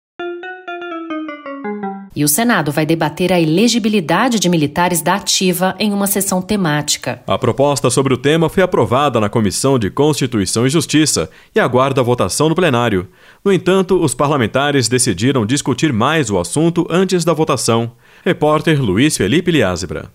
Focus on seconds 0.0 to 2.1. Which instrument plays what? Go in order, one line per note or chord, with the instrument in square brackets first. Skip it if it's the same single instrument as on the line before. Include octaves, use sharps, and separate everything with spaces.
[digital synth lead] F4
F#4
F4
F4
E4
D#4
D4
C#4
G#3
G3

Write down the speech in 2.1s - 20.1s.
E o Senado vai debater a elegibilidade de militares da ativa em uma sessão temática. A proposta sobre o tema foi aprovada na Comissão de Constituição e Justiça e aguarda a votação no plenário. No entanto, os parlamentares decidiram discutir mais o assunto antes da votação. Repórter Luiz Felipe Liázebra.